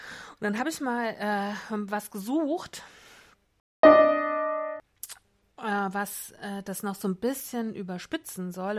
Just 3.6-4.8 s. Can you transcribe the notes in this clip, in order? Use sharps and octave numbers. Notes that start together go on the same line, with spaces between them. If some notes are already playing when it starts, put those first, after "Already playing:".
D4 D#5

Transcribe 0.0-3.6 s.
Und dann habe ich mal äh, was gesucht,